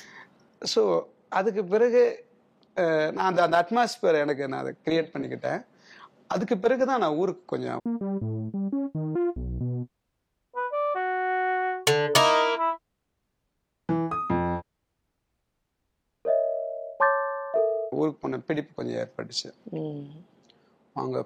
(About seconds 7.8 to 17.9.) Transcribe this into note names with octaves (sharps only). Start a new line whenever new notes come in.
A#3
G3
A2
G3
C#4
D#3
F4
B1
B2
B4
D5
F#4
D3
A#3 D#4 E4
E4
E3
D#6
F2
A#4 C#5 D#5 E5
C#5 A5 C6 D6 G6 A6
A4 A#4 E5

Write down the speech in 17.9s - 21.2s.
ஊருக்கு போன பிடிப்பு கொஞ்சம் ஏற்பட்டுச்சு. அவங்க